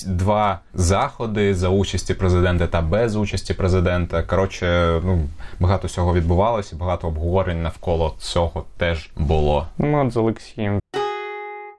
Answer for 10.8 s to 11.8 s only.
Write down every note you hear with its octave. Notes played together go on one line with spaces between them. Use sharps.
F#4 G#4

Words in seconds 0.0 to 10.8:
два заходи за участі президента та без участі президента. Коротше, ну багато всього відбувалося, багато обговорень навколо цього теж було. Ми от з Олексієм